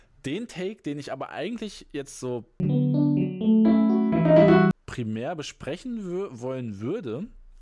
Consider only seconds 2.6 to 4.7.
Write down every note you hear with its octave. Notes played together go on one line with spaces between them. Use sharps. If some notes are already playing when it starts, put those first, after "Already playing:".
Already playing: D3 F#3
B3
D4
F#3
A3
C#4 E4
F#4
E3 E4
D#4
G3 E4
E4 F#4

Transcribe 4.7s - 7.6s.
primär besprechen wollen würde,